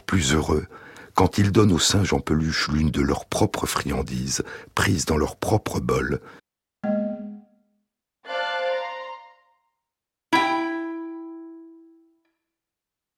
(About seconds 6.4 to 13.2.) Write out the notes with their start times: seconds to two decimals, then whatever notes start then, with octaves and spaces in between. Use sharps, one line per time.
6.84 G#3 A#3 B3 D#5
8.26 C5 D5 F5 A5 F#6 A6
8.70 A#5 C6
10.33 E4 G5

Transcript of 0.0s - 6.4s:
plus heureux quand ils donnent au singe en peluche l'une de leurs propres friandises, prises dans leur propre bol,